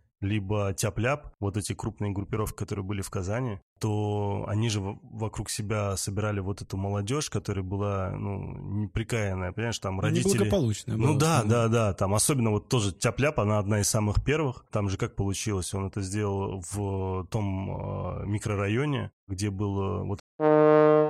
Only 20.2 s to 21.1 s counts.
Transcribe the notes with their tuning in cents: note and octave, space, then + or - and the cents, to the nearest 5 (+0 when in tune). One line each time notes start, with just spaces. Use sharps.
D#3 -35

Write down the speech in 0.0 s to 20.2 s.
либо Тяп-Ляп, вот эти крупные группировки, которые были в Казани, то они же вокруг себя собирали вот эту молодежь, которая была, ну, неприкаянная, понимаешь, там родители... Неблагополучная Ну да, да, да, там особенно вот тоже Тяп-Ляп, она одна из самых первых, там же как получилось, он это сделал в том э, микрорайоне, где был э, вот